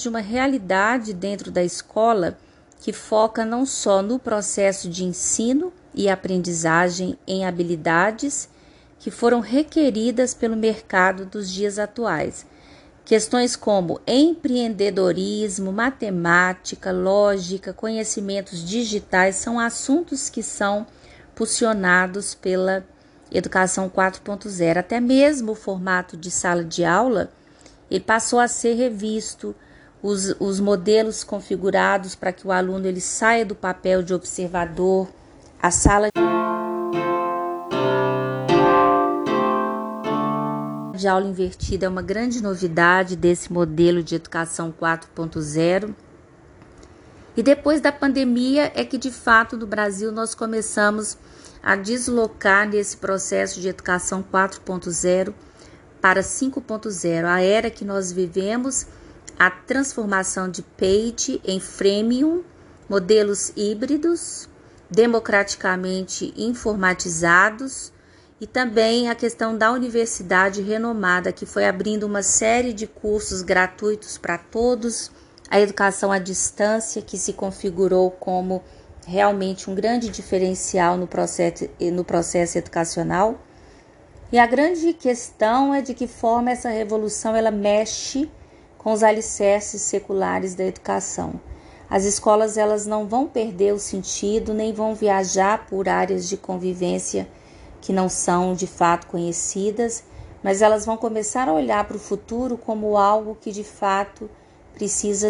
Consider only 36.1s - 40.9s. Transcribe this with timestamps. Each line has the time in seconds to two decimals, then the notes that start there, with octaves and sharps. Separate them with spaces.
36.15 F3 A3 F4 C5
36.93 F3 C4 A4 C5
37.71 C3 G3 D4
38.49 F3 D4 G4 C5
39.26 A3 C4 G4 C5
40.04 D3 A3 D4 A4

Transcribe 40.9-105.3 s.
de aula invertida é uma grande novidade desse modelo de educação 4.0. E depois da pandemia é que de fato no Brasil nós começamos a deslocar nesse processo de educação 4.0 para 5.0, a era que nós vivemos, a transformação de Page em freemium, modelos híbridos, democraticamente informatizados e também a questão da universidade renomada, que foi abrindo uma série de cursos gratuitos para todos, a educação à distância, que se configurou como realmente um grande diferencial no processo, no processo educacional. E a grande questão é de que forma essa revolução ela mexe com os alicerces seculares da educação. As escolas elas não vão perder o sentido nem vão viajar por áreas de convivência que não são de fato conhecidas, mas elas vão começar a olhar para o futuro como algo que de fato precisa